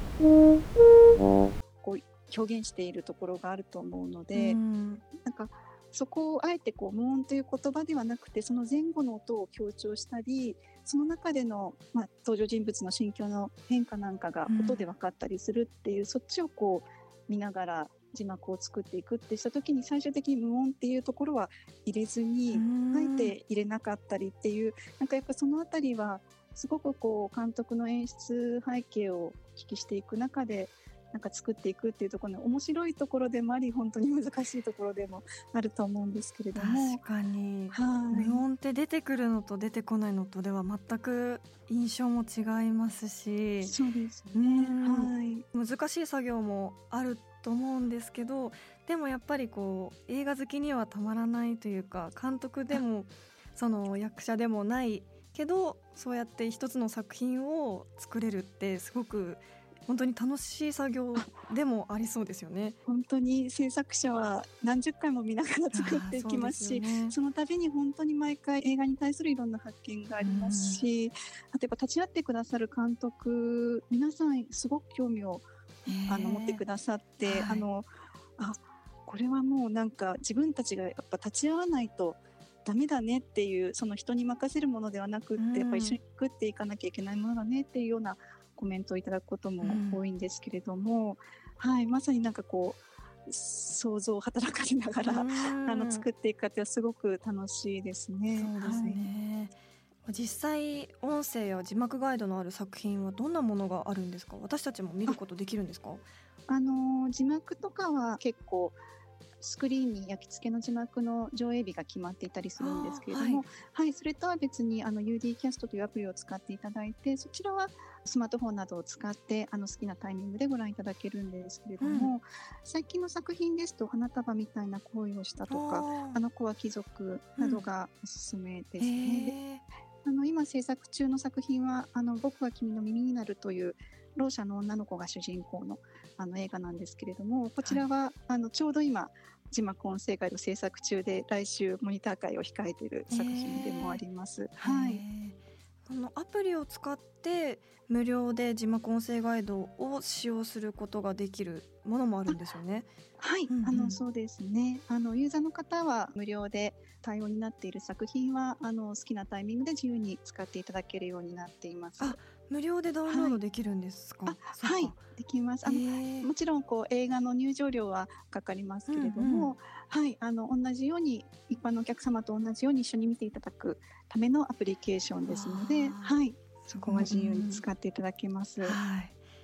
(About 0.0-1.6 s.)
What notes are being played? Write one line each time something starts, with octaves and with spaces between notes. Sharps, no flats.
D#4
A#4
G2